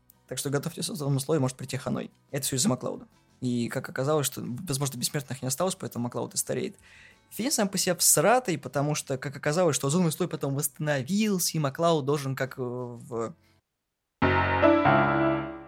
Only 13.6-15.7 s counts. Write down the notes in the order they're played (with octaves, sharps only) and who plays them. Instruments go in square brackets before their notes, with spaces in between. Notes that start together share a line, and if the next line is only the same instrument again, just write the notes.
[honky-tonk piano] F#1 F#2
D4 E4
[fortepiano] C#2